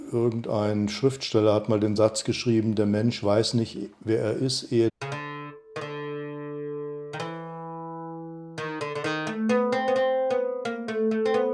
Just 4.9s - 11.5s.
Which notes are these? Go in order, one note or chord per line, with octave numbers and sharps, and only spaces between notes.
C#3
D3
D#3
D3
D#3
E3
D#3
D3
D3
D#3
A3
B3
C4
B3
C4
B3
A#3
A3
A3
C4
B3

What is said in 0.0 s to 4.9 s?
irgendein Schriftsteller hat mal den Satz geschrieben, der Mensch weiß nicht, wer er ist, ehe